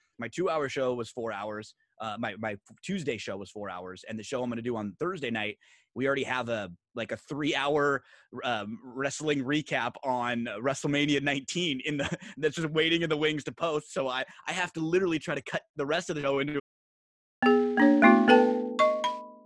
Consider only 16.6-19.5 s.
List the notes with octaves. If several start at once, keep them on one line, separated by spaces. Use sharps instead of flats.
B3 G#4
A#3 D4 C#5
A3 B3 E4 F#4
B3 A4 B4 G5 A5
D#5 C#6
B5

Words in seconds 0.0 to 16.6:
my two hour show was four hours. Uh, my my Tuesday show was four hours, and the show I'm going to do on Thursday night, we already have a like a three hour um, wrestling recap on WrestleMania 19 in the that's just waiting in the wings to post. So I I have to literally try to cut the rest of the show into